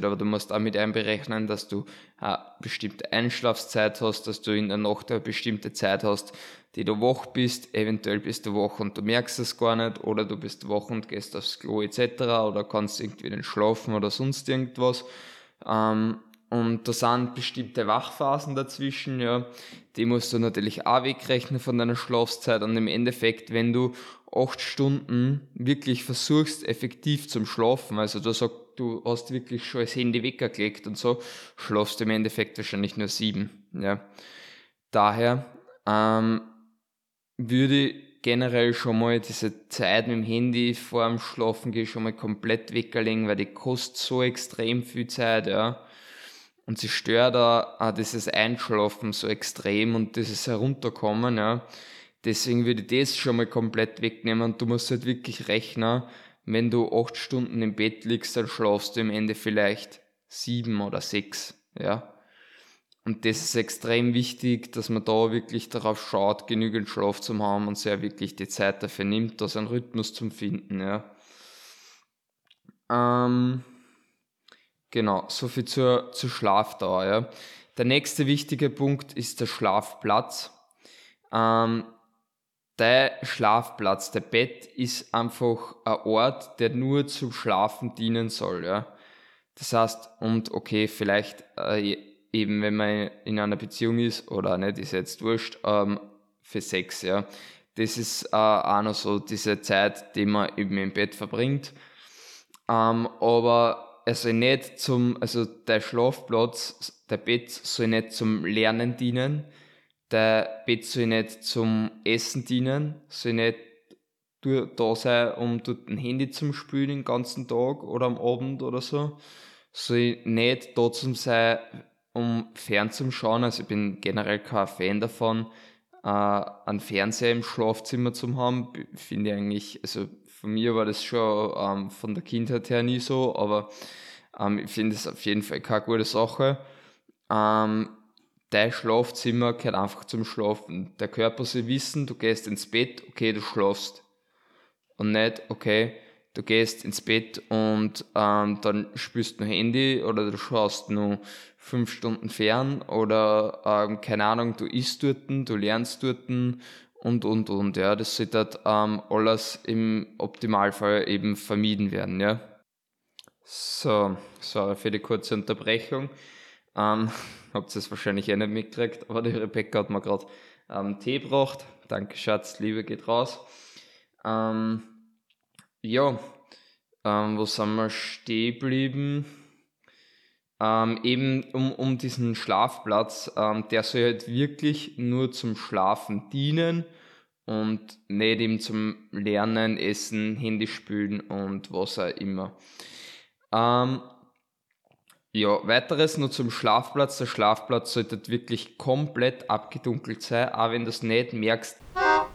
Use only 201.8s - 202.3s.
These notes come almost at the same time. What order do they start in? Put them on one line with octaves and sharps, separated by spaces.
F#4 G4 C5 D#4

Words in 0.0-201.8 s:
aber du musst auch mit einberechnen, dass du eine bestimmte Einschlafzeit hast, dass du in der Nacht eine bestimmte Zeit hast, die du wach bist, eventuell bist du wach und du merkst es gar nicht, oder du bist wach und gehst aufs Klo etc. oder kannst irgendwie nicht schlafen oder sonst irgendwas. Ähm, und da sind bestimmte Wachphasen dazwischen, ja. Die musst du natürlich auch wegrechnen von deiner Schlafzeit. Und im Endeffekt, wenn du acht Stunden wirklich versuchst, effektiv zum Schlafen, also du sagst, du hast wirklich schon das Handy weggelegt und so, schlafst du im Endeffekt wahrscheinlich nur sieben, ja. Daher, ähm, würde generell schon mal diese Zeit mit dem Handy vor dem Schlafen gehen schon mal komplett weglegen, weil die kostet so extrem viel Zeit, ja. Und sie stört auch dieses Einschlafen so extrem und dieses Herunterkommen, ja. Deswegen würde ich das schon mal komplett wegnehmen und du musst halt wirklich rechnen, wenn du acht Stunden im Bett liegst, dann schlafst du im Ende vielleicht sieben oder sechs, ja. Und das ist extrem wichtig, dass man da wirklich darauf schaut, genügend Schlaf zu haben und sehr wirklich die Zeit dafür nimmt, da einen Rhythmus zu finden, ja. Ähm, Genau, soviel zur, zur Schlafdauer. Ja. Der nächste wichtige Punkt ist der Schlafplatz. Ähm, der Schlafplatz, der Bett ist einfach ein Ort, der nur zum Schlafen dienen soll. Ja. Das heißt, und okay, vielleicht äh, eben, wenn man in einer Beziehung ist oder nicht, ist jetzt wurscht, ähm, für Sex, ja. Das ist äh, auch noch so diese Zeit, die man eben im Bett verbringt. Ähm, aber er soll nicht zum, also der Schlafplatz, der Bett soll nicht zum Lernen dienen, der Bett soll nicht zum Essen dienen, soll nicht da sein, um dort ein Handy zum Spielen den ganzen Tag oder am Abend oder so, soll nicht da zum sein, um fern zum Schauen, also ich bin generell kein Fan davon, äh, einen Fernseher im Schlafzimmer zu haben, finde ich eigentlich, also von mir war das schon ähm, von der Kindheit her nie so, aber ähm, ich finde es auf jeden Fall keine gute Sache. Ähm, dein Schlafzimmer gehört einfach zum Schlafen. Der Körper soll wissen, du gehst ins Bett, okay, du schlafst. Und nicht, okay, du gehst ins Bett und ähm, dann spielst du ein Handy oder du schaust nur fünf Stunden fern oder ähm, keine Ahnung, du isst dort, du lernst dort und, und, und, ja. Das sollte ähm, alles im Optimalfall eben vermieden werden, ja. So, sorry für die kurze Unterbrechung. Ähm, habt ihr es wahrscheinlich eh nicht mitgekriegt, aber die Rebecca hat mir gerade ähm, Tee gebracht. Danke, Schatz, Liebe geht raus. Ähm, ja, ähm, wo sind wir stehen geblieben? Ähm, eben um, um diesen Schlafplatz, ähm, der soll halt wirklich nur zum Schlafen dienen und nicht eben zum Lernen, Essen, Handy spülen und was auch immer. Ähm, ja, weiteres nur zum Schlafplatz. Der Schlafplatz sollte wirklich komplett abgedunkelt sein, auch wenn du es nicht merkst,